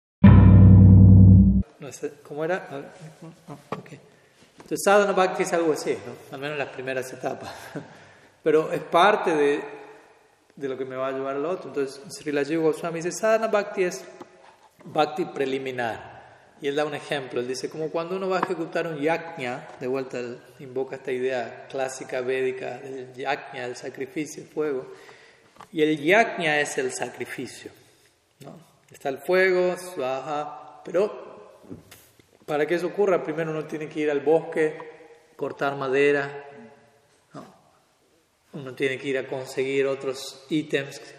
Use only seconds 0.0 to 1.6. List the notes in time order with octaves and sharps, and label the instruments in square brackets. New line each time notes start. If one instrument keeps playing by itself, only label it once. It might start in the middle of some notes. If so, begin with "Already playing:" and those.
[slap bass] B1 G2 G3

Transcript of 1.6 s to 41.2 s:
no sé, ¿cómo era? No, okay. Entonces sadhana bhakti es algo así, ¿no? al menos en las primeras etapas. Pero es parte de, de lo que me va a llevar al otro. Entonces Sri Jiva Goswami dice, sadhana bhakti es bhakti preliminar. Y él da un ejemplo, él dice, como cuando uno va a ejecutar un yajna, de vuelta invoca esta idea clásica védica del yajna, el sacrificio, el fuego, y el yajna es el sacrificio. ¿No? Está el fuego, baja, pero para que eso ocurra, primero uno tiene que ir al bosque, cortar madera, ¿no? uno tiene que ir a conseguir otros ítems,